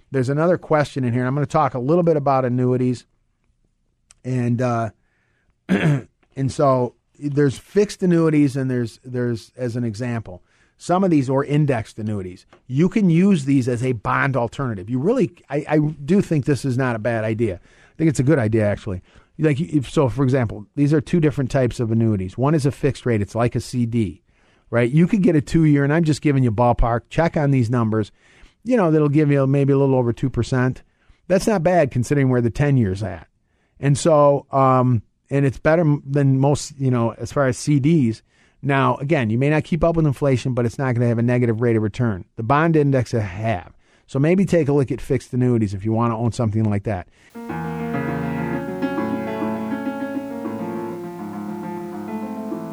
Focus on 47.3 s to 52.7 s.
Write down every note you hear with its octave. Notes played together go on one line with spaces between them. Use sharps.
A#3
E2
A#3
A#3
C#3
E2
A#3
F3
C#4
F#3
C#4
A2
C#4
A3
A2
A3
C#4
C#4
C#4
C#4
A#3
A2
F3
F3
F3
F3
G#2
G#2
F3
F3
F3
G#2
A3
C4
A3
E3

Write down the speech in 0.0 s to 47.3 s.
There's another question in here. I'm going to talk a little bit about annuities. And uh, and so there's fixed annuities and there's there's as an example some of these or indexed annuities. You can use these as a bond alternative. You really, I, I do think this is not a bad idea. I think it's a good idea actually. Like if, so, for example, these are two different types of annuities. One is a fixed rate; it's like a CD, right? You could get a two year, and I'm just giving you ballpark. Check on these numbers. You know that'll give you maybe a little over two percent. That's not bad considering where the ten years at. And so, um, and it's better than most, you know, as far as CDs. Now, again, you may not keep up with inflation, but it's not going to have a negative rate of return. The bond index have. So maybe take a look at fixed annuities if you want to own something like that.